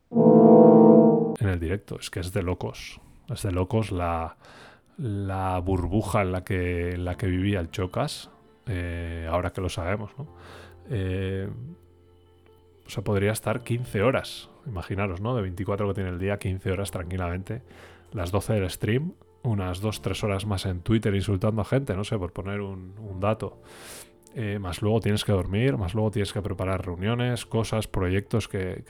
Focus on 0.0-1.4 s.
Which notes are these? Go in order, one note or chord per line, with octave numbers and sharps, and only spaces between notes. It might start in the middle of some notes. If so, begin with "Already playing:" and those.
B2 D#3 E3 A3 A#3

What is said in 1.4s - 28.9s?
el directo. Es que es de locos. Es de locos la, burbuja en la que, vivía el Chocas, eh, ahora que lo sabemos, ¿no? Eh, o sea, podría estar 15 horas, imaginaros, ¿no? De 24 que tiene el día, 15 horas tranquilamente. Las 12 del stream, unas 2-3 horas más en Twitter insultando a gente, no sé, por poner un, dato. eh, más luego tienes que dormir, más luego tienes que preparar reuniones, cosas, proyectos que,